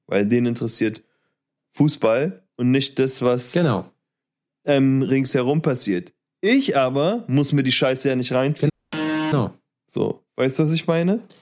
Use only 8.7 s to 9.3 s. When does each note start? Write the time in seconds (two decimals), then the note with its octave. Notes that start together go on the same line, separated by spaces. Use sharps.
8.94 D#3